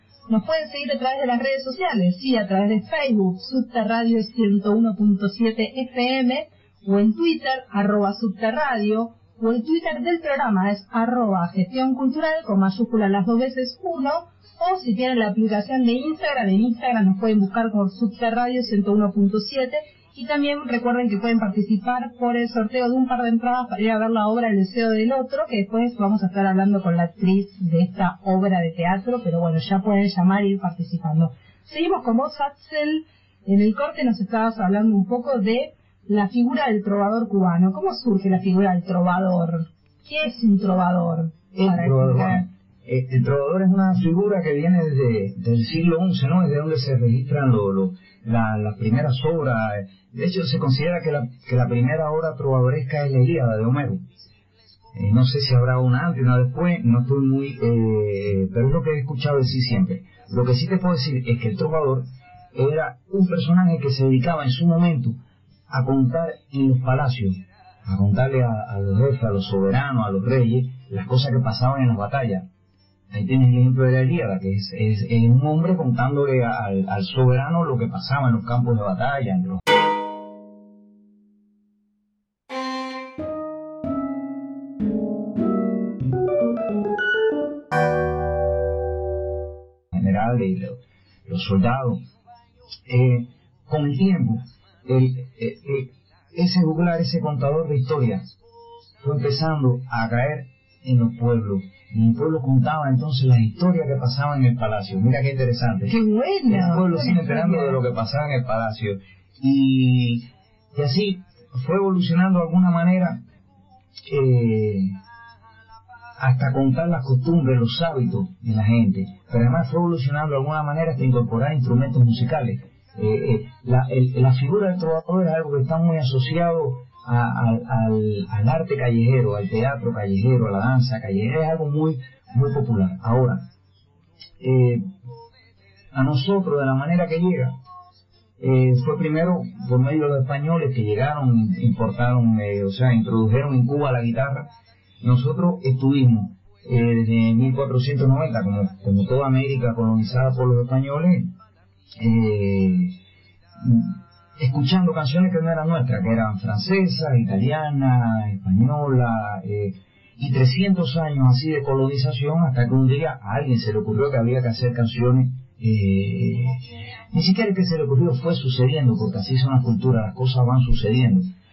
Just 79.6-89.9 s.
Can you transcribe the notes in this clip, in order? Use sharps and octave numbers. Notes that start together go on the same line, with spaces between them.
G#3 D#4 G4 A#4 B4
C4
D#4 D#5
C4 C#4 E5
G#3 A3 C4 D4
G3 A#3 E4 F#4 E5
C3
F#4
D5
A#3
E5
G#3
G#4
F#6
A4
D4
D#2 F#4 B4 D5 G5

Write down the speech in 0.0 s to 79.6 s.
Nos pueden seguir a través de las redes sociales, sí, a través de Facebook, Subterradio 101.7 FM, o en Twitter, arroba Subterradio, o el Twitter del programa es arroba gestión cultural con mayúscula las dos veces uno, o si tienen la aplicación de Instagram, en Instagram nos pueden buscar con Subterradio 101.7 y también recuerden que pueden participar por el sorteo de un par de entradas para ir a ver la obra El deseo del otro, que después vamos a estar hablando con la actriz de esta obra de teatro, pero bueno, ya pueden llamar e ir participando. Seguimos con vos, Axel. En el corte nos estabas hablando un poco de la figura del trovador cubano. ¿Cómo surge la figura del trovador? ¿Qué es un trovador? El trovador, eh, el trovador es una figura que viene desde del siglo XI, ¿no? Es de donde se registran las primeras obras. De hecho, se considera que la, que la primera obra trovadoresca es la Ilíada de Homero. Eh, no sé si habrá una antes, una después, no estoy muy... Eh, pero es lo que he escuchado decir siempre. Lo que sí te puedo decir es que el trovador era un personaje que se dedicaba en su momento a contar en los palacios, a contarle a, los jefes, a los soberanos, a los reyes, las cosas que pasaban en las batallas. Ahí tienes el ejemplo de la Ilíada, que es, un hombre contándole al, soberano lo que pasaba en los campos de batalla, entre los